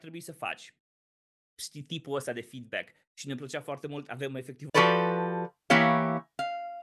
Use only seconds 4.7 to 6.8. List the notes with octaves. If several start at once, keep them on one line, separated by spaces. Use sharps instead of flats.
F3 F#4 G4 A4 B4 D5
E3 A#3 E4 G4 C#5 F5
F5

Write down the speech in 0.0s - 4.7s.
trebui să faci? Știi, tipul ăsta de feedback și ne plăcea foarte mult. Avem efectiv